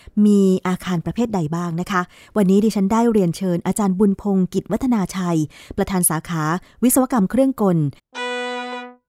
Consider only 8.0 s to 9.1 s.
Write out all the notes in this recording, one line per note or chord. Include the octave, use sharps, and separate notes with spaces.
B3 B4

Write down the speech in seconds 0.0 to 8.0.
มีอาคารประเภทใดบ้างนะคะวันนี้ดิฉันได้เรียนเชิญอาจารย์บุญพงศ์กิจวัฒนาชัยประธานสาขาวิศวกรรมเครื่องกล